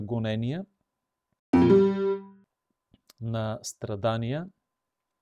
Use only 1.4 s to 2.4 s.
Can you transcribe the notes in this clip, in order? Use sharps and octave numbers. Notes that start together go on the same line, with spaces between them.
F2
A#2
G3